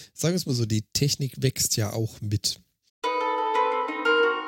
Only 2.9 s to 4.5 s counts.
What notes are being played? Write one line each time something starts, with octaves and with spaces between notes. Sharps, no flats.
D#4 B4
A4
A4
C4 B4
C4
D#4
C4 A#4
F#4